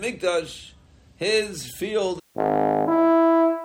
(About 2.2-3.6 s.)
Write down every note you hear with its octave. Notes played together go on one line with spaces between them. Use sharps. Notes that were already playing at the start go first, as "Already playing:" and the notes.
G#1
E4